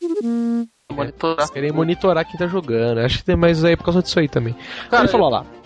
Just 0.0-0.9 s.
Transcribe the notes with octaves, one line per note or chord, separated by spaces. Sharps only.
F4
E4
G#4
A#3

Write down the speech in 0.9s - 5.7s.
monitorar. Eles querem monitorar quem tá jogando. Acho que tem mais aí por causa disso aí também. Cara, Ele falou lá.